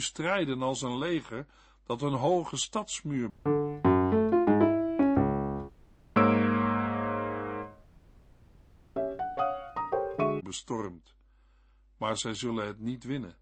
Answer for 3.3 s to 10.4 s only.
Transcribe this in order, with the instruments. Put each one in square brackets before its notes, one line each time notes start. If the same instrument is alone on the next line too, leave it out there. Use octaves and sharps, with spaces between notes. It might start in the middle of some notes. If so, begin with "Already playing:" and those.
[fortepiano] D3
F#2
A3
F4
G#2
E4
C#4
C#2
[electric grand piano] G#2 A#3 C#5 E6 D7
[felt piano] C#4 G4 E5
F#5
C#5 F5 F#5 D#6
A#5 D#6
G4 A4 A#4 C5 C#5 G5
D3 G#3 F#4 E5 C#6 D#7